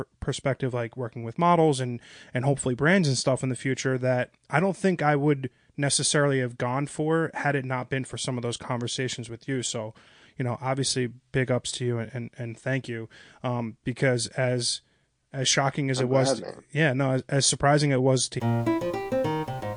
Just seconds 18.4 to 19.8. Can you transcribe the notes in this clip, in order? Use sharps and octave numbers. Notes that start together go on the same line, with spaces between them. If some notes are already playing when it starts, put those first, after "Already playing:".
A#2
E4
F3
G4
C4
D#3
C3
G#2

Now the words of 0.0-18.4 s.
perspective, like working with models and and hopefully brands and stuff in the future that I don't think I would necessarily have gone for had it not been for some of those conversations with you. So, you know, obviously, big ups to you and and, and thank you, um, because as as shocking as I'm it was, glad, yeah, no, as, as, surprising it was to